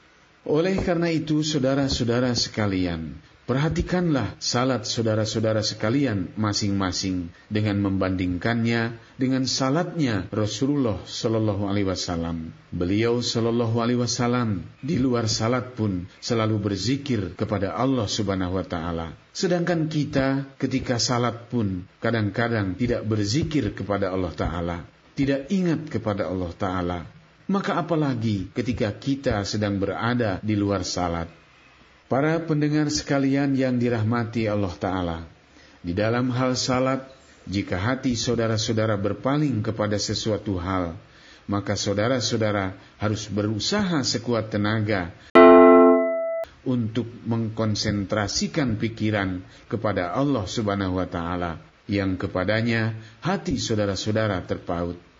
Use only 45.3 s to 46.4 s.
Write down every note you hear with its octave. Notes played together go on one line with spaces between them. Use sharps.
C4 F4 A4 E5